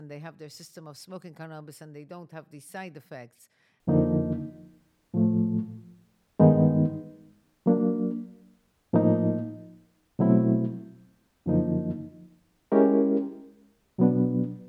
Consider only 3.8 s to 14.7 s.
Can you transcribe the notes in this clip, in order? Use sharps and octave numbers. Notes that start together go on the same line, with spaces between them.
F2 D3 F3 A#3 D#4
A2 F3 A3
G2 D#3 G#3 B3 D#4
F#3 A#3 D4
A2 F3 A#3 D#4
B2 F#3 A3 C4 E4
F#2 D3 F3 A#3 D#4
G#3 C#4 E4 G4 A#4
B2 F#3 B3 D4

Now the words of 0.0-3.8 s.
and they have their system of smoking cannabis and they don't have these side effects,